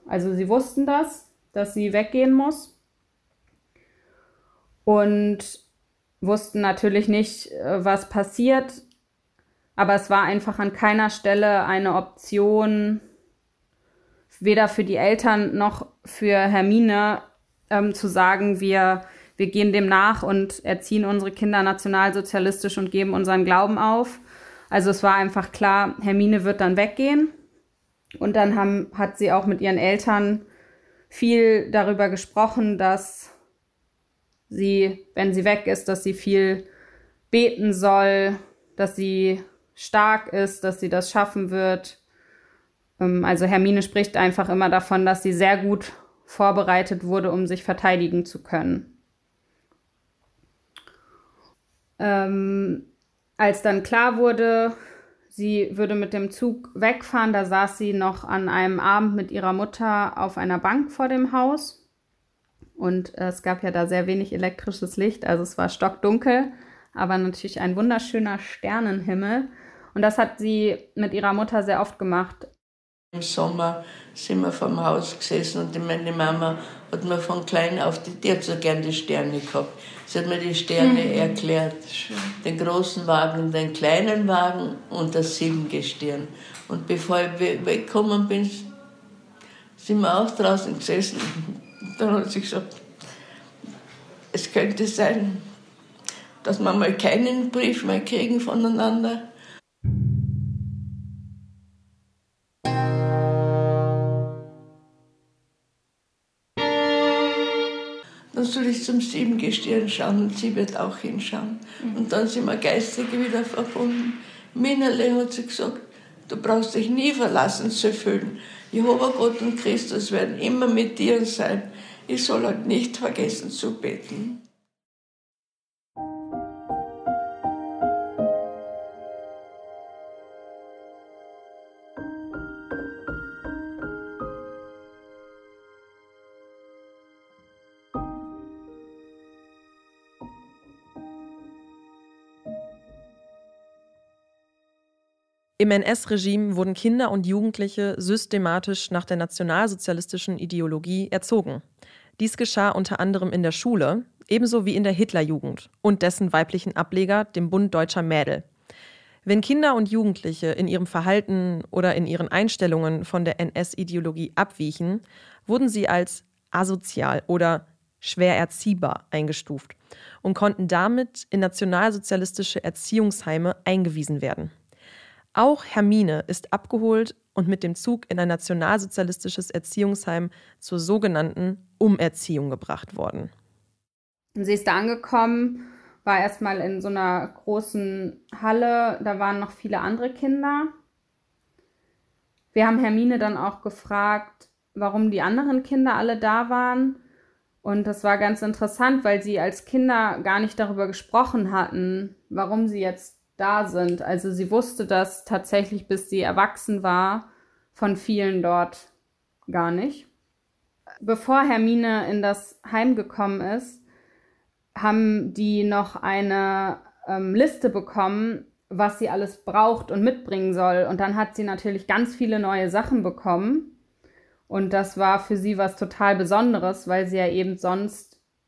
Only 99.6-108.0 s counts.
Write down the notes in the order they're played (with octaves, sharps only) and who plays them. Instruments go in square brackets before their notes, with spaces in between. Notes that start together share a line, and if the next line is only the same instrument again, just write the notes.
[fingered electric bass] E2 G2 A#2 C#3
[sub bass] B2 [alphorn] D#3 [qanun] C4
[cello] D4 [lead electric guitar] A#4